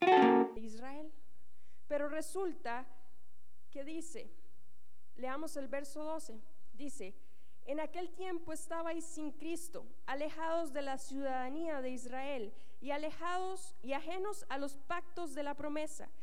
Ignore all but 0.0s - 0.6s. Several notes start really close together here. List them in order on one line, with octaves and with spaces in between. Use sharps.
F4 F#4 A4 C#4 A#3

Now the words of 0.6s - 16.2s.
Israel. Pero resulta que dice, leamos el verso 12, dice, en aquel tiempo estabais sin Cristo, alejados de la ciudadanía de Israel y alejados y ajenos a los pactos de la promesa,